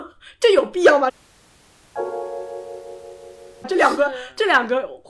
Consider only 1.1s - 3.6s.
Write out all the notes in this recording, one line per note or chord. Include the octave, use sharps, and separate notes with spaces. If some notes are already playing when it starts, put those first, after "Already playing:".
F#4 A4 A#4 C#5 F5 G#5